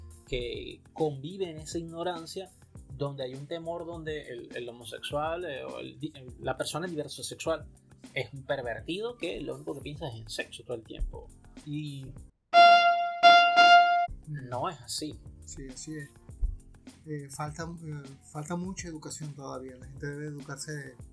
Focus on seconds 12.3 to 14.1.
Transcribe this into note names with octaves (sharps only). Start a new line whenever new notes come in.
F5
F5
F5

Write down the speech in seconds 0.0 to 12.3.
que convive en esa ignorancia donde hay un temor donde el, homosexual eh, o la persona diverso sexual es un pervertido que lo único que piensa es en sexo todo el tiempo. Y